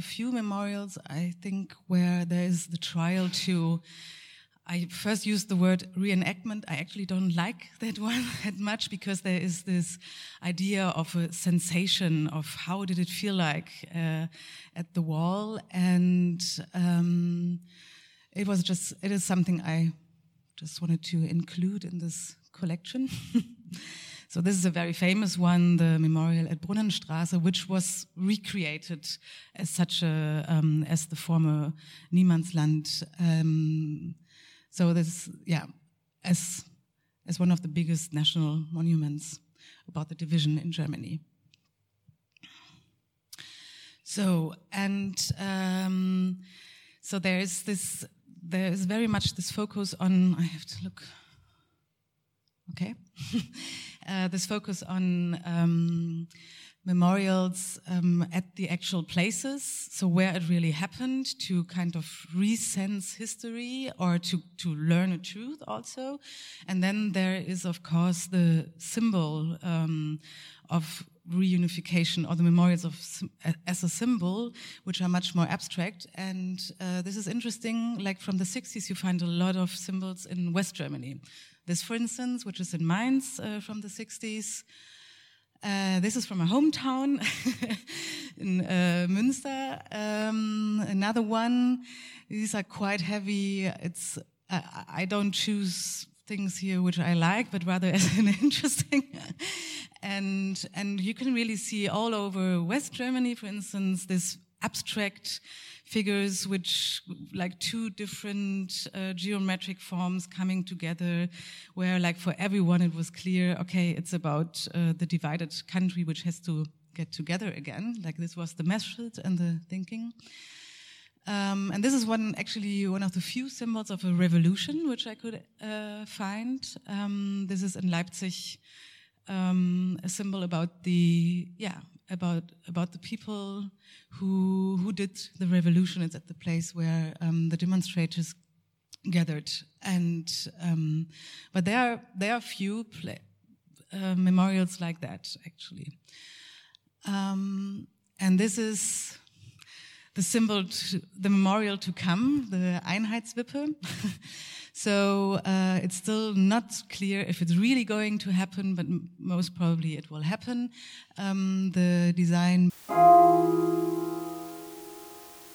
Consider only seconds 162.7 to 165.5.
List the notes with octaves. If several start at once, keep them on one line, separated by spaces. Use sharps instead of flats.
E3 E4 F4 G#4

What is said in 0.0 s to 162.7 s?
few memorials I think where there is the trial to. I first used the word reenactment. I actually don't like that one that much because there is this idea of a sensation of how did it feel like uh, at the wall, and um, it was just it is something I just wanted to include in this collection. So this is a very famous one, the memorial at Brunnenstraße, which was recreated as such a, um, as the former Niemandsland. Um, so this, yeah, as, as one of the biggest national monuments about the division in Germany. So, and, um, so there is this, there is very much this focus on, I have to look, okay. uh, this focus on um, memorials um, at the actual places, so where it really happened, to kind of resense history or to to learn a truth also, and then there is of course the symbol um, of reunification or the memorials of as a symbol, which are much more abstract. And uh, this is interesting. Like from the 60s, you find a lot of symbols in West Germany. This, for instance, which is in Mainz uh, from the 60s. Uh, this is from my hometown in uh, Münster. Um, another one. These are quite heavy. It's I don't choose things here which I like, but rather as an interesting. and and you can really see all over West Germany, for instance, this abstract figures which like two different uh, geometric forms coming together where like for everyone it was clear okay it's about uh, the divided country which has to get together again like this was the method and the thinking um, and this is one actually one of the few symbols of a revolution which I could uh, find. Um, this is in Leipzig um, a symbol about the yeah about about the people who who did the revolution. It's at the place where um, the demonstrators gathered, and um, but there are there are few uh, memorials like that actually, um, and this is the symbol, to, the memorial to come, the Einheitswippe. so uh, it's still not clear if it's really going to happen, but most probably it will happen. Um, the design